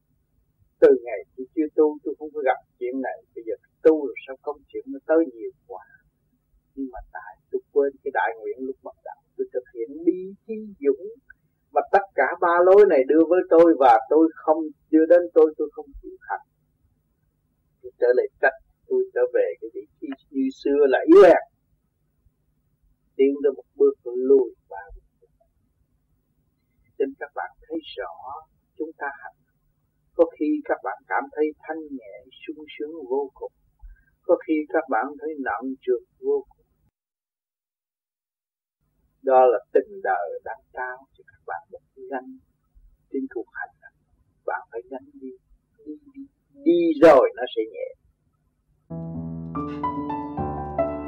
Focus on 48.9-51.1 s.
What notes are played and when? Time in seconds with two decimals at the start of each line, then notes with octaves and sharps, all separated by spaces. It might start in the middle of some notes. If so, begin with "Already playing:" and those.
Already playing: E2 E3
49.14 E2
49.55 D3 D6
49.83 B5
49.97 D3
50.09 A5
50.37 D2 G5
50.58 G5
50.78 D3 E5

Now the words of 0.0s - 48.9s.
Từ ngày tôi chưa tu, tôi không có gặp chuyện này. Bây giờ tu rồi, sao công chuyện nó tới nhiều quá? Nhưng mà tại tôi quên cái đại nguyện lúc bắt đầu tôi thực hiện bi chính dũng mà tất cả ba lối này đưa với tôi và tôi không, đưa đến tôi tôi không chịu hành tôi trở lại cách tôi trở về cái vị trí như xưa là yếu hèn tiến tới một bước lùi và nên các bạn thấy rõ chúng ta hành có khi các bạn cảm thấy thanh nhẹ, sung sướng vô cùng. Có khi các bạn thấy nặng trược vô cùng đó là tình đời đang trao cho các bạn một nhanh. Trên cuộc hành bạn phải nhanh đi. Đi, đi đi rồi nó sẽ nhẹ.